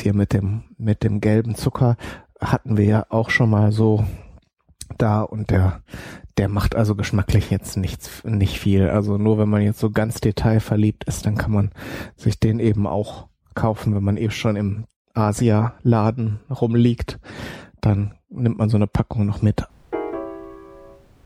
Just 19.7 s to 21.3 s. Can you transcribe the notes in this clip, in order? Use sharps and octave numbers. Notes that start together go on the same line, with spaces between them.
D#4 E4 F#4 G#4 A#4
E4 G4 C#5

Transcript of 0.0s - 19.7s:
hier mit dem mit dem gelben Zucker hatten wir ja auch schon mal so da und der der macht also geschmacklich jetzt nichts nicht viel. Also nur wenn man jetzt so ganz detailverliebt ist, dann kann man sich den eben auch kaufen, wenn man eben schon im Asia-Laden rumliegt dann nimmt man so eine Packung noch mit,